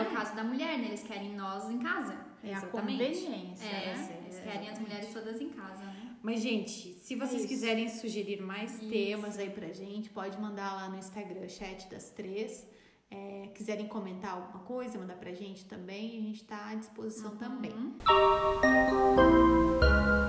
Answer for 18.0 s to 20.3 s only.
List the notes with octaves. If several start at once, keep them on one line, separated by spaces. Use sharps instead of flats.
G4 D#5 A#5 C#6 D6 E6
C4 G4 D#5 A#6
C4 G4
A#1 D#2 E4 C5 C6
C#2 G#3 B4 F6